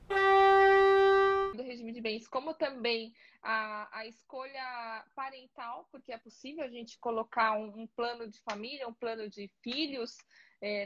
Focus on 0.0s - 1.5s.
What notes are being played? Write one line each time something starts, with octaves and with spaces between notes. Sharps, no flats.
G4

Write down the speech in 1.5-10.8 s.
do regime de bens, como também a, a escolha parental, porque é possível a gente colocar um, um plano de família, um plano de filhos é,